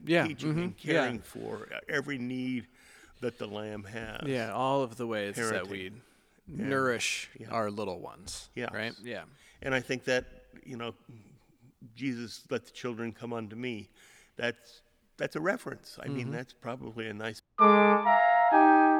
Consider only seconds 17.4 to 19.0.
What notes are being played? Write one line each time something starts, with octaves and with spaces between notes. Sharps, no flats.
G#3 A4 D6
E5 F5 G#5 A#5
D#4 G4 G5 G#5